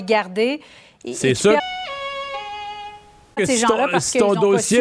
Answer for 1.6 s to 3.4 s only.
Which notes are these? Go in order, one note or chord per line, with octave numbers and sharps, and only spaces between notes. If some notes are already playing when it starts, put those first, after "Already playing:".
Already playing: F#5
C#5
G#4